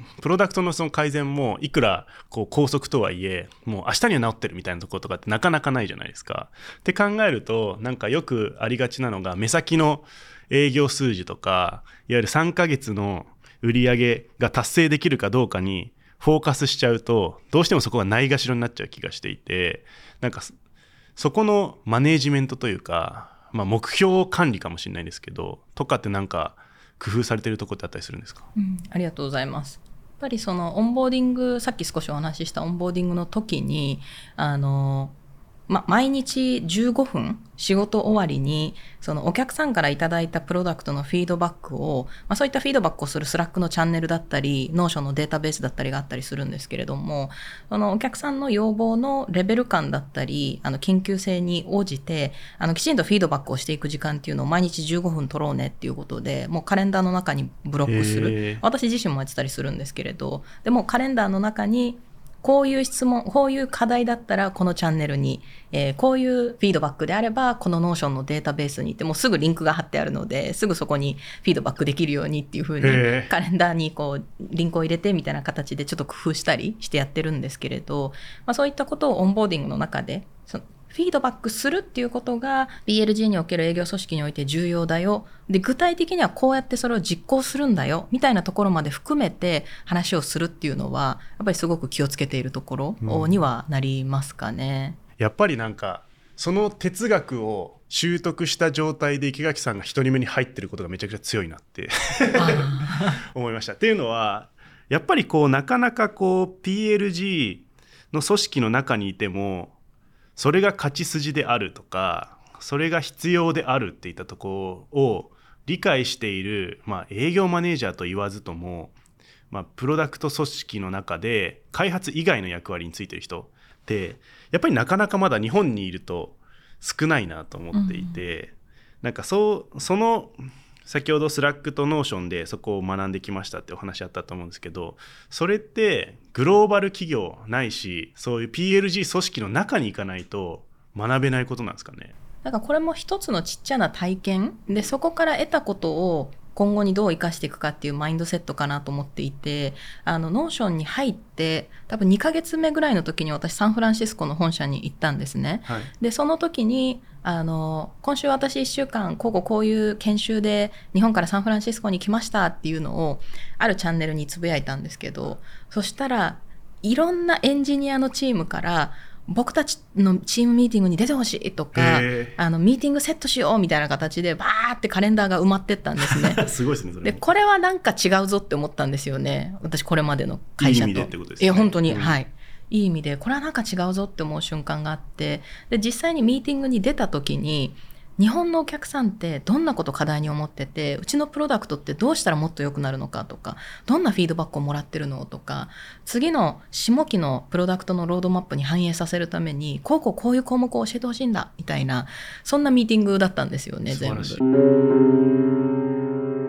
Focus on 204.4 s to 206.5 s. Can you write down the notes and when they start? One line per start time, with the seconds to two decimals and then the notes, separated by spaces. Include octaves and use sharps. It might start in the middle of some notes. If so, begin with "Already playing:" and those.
Already playing: C3
204.53 C#3
204.90 C3